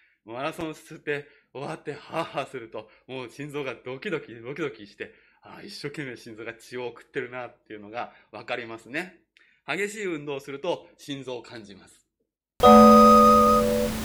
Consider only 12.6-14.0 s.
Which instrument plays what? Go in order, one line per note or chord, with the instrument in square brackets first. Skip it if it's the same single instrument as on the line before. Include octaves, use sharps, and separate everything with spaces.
[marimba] A3 F#5 [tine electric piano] B4 D5 [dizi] D#6